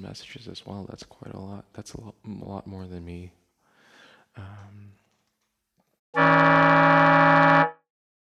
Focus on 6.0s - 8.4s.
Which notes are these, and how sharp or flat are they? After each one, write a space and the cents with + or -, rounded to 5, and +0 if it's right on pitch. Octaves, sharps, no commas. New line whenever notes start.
E3 -45 C#4 +0 D5 -15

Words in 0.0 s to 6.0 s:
messages as well. That's quite a lot. That's a lot, a lot more than me. Um,